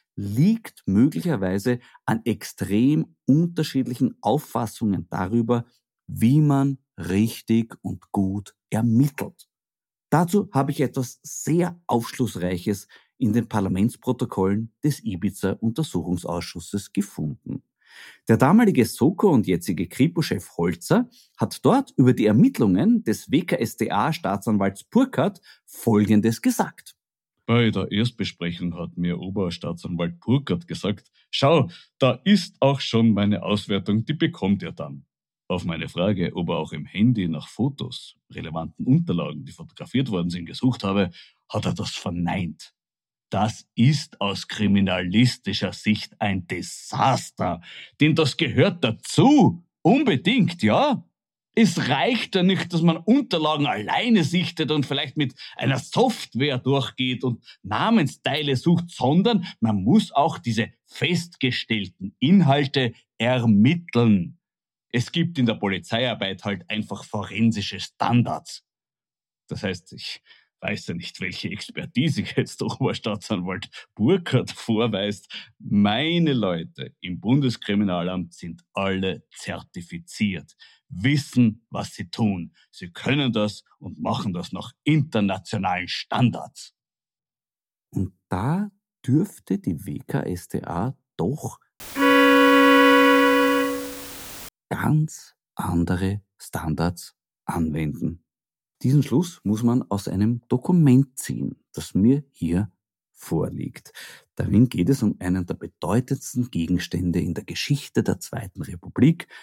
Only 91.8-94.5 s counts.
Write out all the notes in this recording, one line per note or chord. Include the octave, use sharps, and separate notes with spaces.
C#4 B4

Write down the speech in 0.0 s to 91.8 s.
liegt möglicherweise an extrem unterschiedlichen Auffassungen darüber, wie man richtig und gut ermittelt. Dazu habe ich etwas sehr Aufschlussreiches in den Parlamentsprotokollen des Ibiza-Untersuchungsausschusses gefunden. Der damalige Soko und jetzige Kripo-Chef Holzer hat dort über die Ermittlungen des WKSDA-Staatsanwalts Burkhardt Folgendes gesagt. Bei der Erstbesprechung hat mir Oberstaatsanwalt Burkhardt gesagt, schau, da ist auch schon meine Auswertung, die bekommt er dann. Auf meine Frage, ob er auch im Handy nach Fotos, relevanten Unterlagen, die fotografiert worden sind, gesucht habe, hat er das verneint. Das ist aus kriminalistischer Sicht ein Desaster, denn das gehört dazu. Unbedingt, ja? Es reicht ja nicht, dass man Unterlagen alleine sichtet und vielleicht mit einer Software durchgeht und Namensteile sucht, sondern man muss auch diese festgestellten Inhalte ermitteln. Es gibt in der Polizeiarbeit halt einfach forensische Standards. Das heißt, ich weiß ja nicht, welche Expertise jetzt der Oberstaatsanwalt Burkhardt vorweist. Meine Leute im Bundeskriminalamt sind alle zertifiziert wissen, was sie tun. Sie können das und machen das nach internationalen Standards. Und da dürfte die WKSDA doch